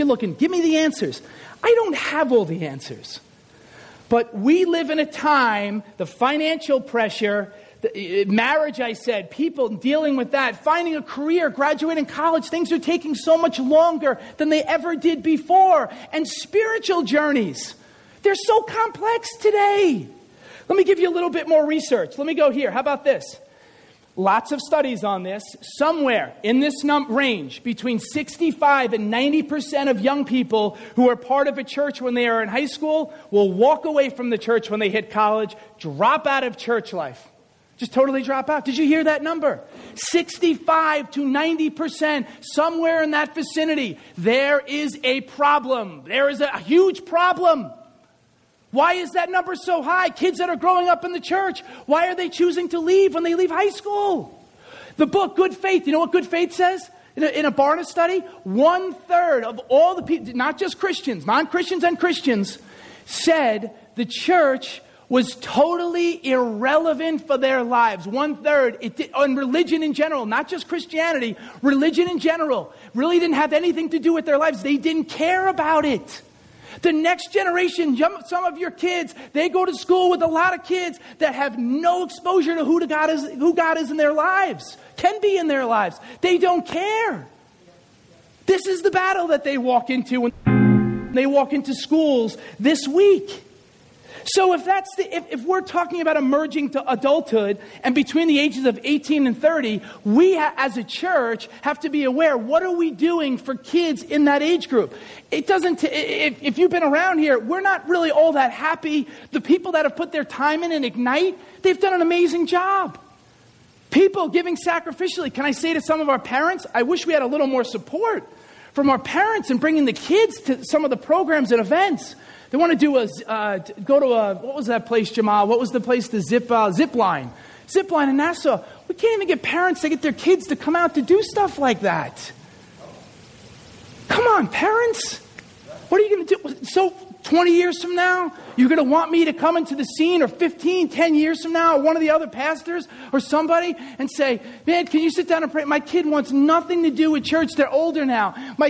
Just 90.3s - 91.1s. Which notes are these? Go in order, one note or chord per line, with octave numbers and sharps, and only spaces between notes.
B2 G#3 C4 F4 G#4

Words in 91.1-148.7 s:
they walk into schools this week. So if that's the, if, if we're talking about emerging to adulthood and between the ages of 18 and 30, we ha- as a church have to be aware, what are we doing for kids in that age group? It doesn't, t- if, if you've been around here, we're not really all that happy. The people that have put their time in and Ignite, they've done an amazing job. People giving sacrificially. Can I say to some of our parents, I wish we had a little more support from our parents and bringing the kids to some of the programs and events. They want to do a, uh, go to a, what was that place, Jamal? What was the place, the zip, uh, zip line? Zip line in Nassau. We can't even get parents to get their kids to come out to do stuff like that. Come on, parents. What are you going to do? So 20 years from now, you're going to want me to come into the scene, or 15, 10 years from now, or one of the other pastors or somebody, and say, Man, can you sit down and pray? My kid wants nothing to do with church. They're older now. My